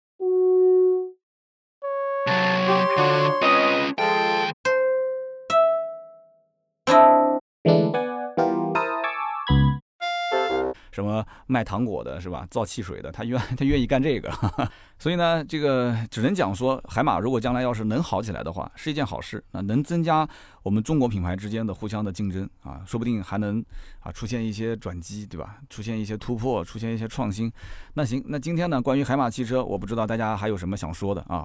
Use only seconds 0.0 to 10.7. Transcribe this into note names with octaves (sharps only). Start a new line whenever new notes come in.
F#4
C#5
C3 F#3 A5
G4 C6
D3 F3 D4 F#4
C4 C#4 F4 B4 D#5
D#2 F3 G#3 A4 G5
C5
E5
C4 D4 E4 D#5
D3 E3 G#3 A3 D4 E4
B3 D5 F#5 G#5
E3 G3 B3 F4 G4 A#4
E4 A#4 C5 A5 D#6
G#5 A5 C#6 D6 E6
C#2 B3 B5 G#6
F5
C3 A4
C2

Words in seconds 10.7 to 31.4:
什么卖糖果的，是吧？造汽水的，他愿 他愿意干这个。所以呢，这个只能讲说，海马如果将来要是能好起来的话，是一件好事啊，能增加我们中国品牌之间的互相的竞争啊，说不定还能。啊，出现一些转机，对吧？出现一些突破，出现一些创新。那行，那今天呢，关于海马汽车，我不知道大家还有什么想说的啊？